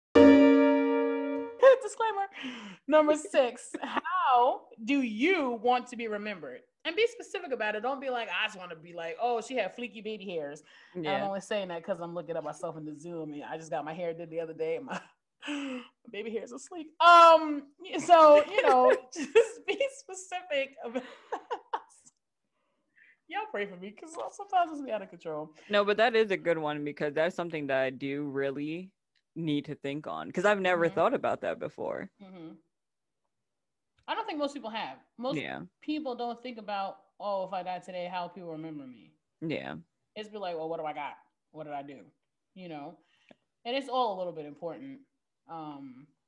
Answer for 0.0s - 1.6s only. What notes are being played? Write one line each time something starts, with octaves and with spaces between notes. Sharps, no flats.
C#4 A#4 D5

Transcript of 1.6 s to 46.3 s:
disclaimer. Number six. How do you want to be remembered? And be specific about it. Don't be like, I just want to be like, oh, she had fleeky baby hairs. I'm only saying that because I'm looking at myself in the Zoom. And I just got my hair did the other day. And my, baby hairs are sleek. Um, so you know, just be specific about. Y'all pray for me because sometimes it's be out of control. No, but that is a good one because that's something that I do really need to think on because I've never Mhm. thought about that before. Mhm. I don't think most people have. Most Yeah. people don't think about, oh, if I die today, how people remember me. Yeah. It's be like, well, what do I got? What did I do? You know, and it's all a little bit important, um,